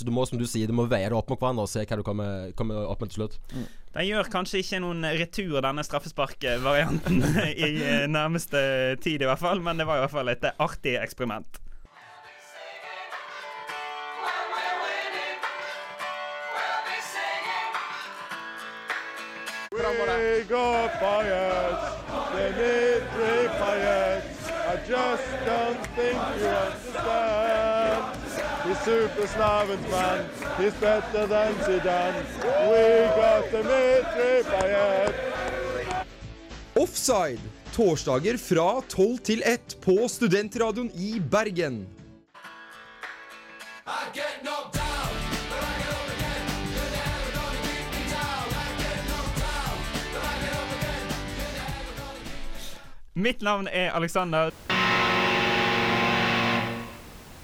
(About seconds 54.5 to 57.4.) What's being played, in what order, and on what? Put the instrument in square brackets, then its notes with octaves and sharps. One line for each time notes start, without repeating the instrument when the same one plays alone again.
[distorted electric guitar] A#2 F#3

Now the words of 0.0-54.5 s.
Så du må, som du sier, du må veie det opp mot hverandre og se hva du kommer, kommer opp med til slutt. Den gjør kanskje ikke noen retur, denne straffesparkvarianten, i eh, nærmeste tid i hvert fall, men det var i hvert fall et eh, artig eksperiment. We got Pirates, the need three I just don't think you understand. He's super Slavens man, he's better than Zidane. We got the Payet. Offside. Torsdager fra 12 til 1 på Studentradioen i Bergen. Mitt navn er Alexander.